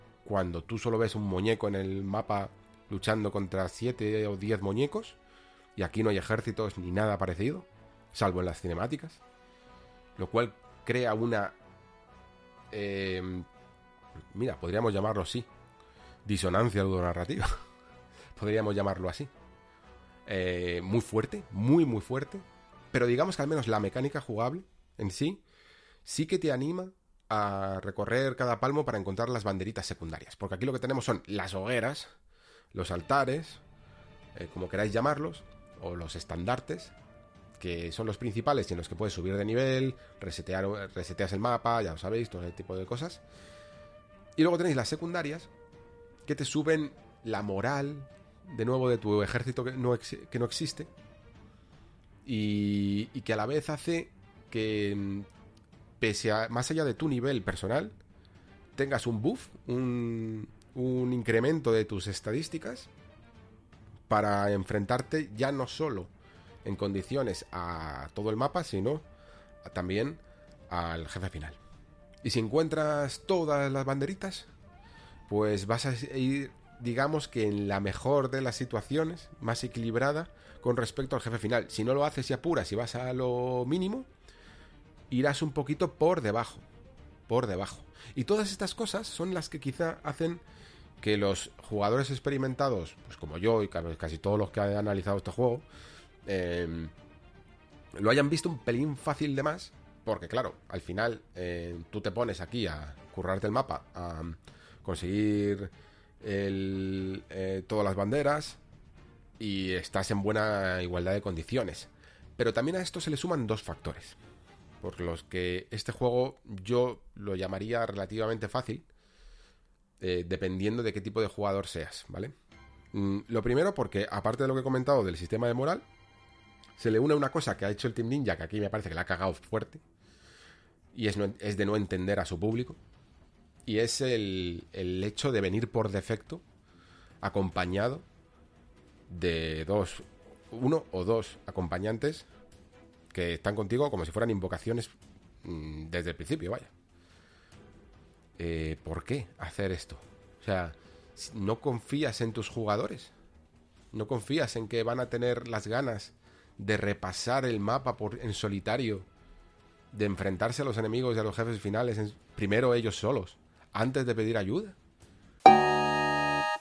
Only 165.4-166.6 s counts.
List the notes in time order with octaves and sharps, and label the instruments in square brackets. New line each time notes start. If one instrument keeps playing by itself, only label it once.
[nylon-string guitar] D2 F#4 [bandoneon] D#5 G#5 A#5 [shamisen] G5